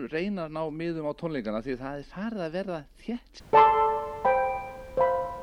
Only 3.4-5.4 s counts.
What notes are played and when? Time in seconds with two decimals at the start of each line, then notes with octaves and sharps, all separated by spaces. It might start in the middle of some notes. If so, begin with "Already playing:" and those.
3.53 A4 D5 A5 C6
4.25 C5 G5 B5
4.97 C5 F5 B5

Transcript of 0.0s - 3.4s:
reyna að ná miðum á tónleikana því það er farið að verða þétt